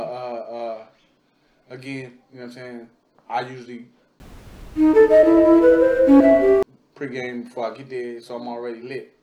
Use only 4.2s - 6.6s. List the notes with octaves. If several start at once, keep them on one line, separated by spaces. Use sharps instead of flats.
D#4
A4
D#5
E4
E4
B4
C5
C#4
E5
G4